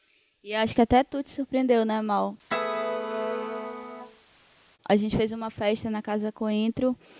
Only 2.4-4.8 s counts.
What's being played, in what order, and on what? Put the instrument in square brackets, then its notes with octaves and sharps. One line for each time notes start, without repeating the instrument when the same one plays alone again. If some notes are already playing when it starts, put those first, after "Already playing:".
[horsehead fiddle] A3 B4 [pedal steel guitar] B3 G#4 E5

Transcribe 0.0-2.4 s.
E acho que até tu te surpreendeu, né, Mal?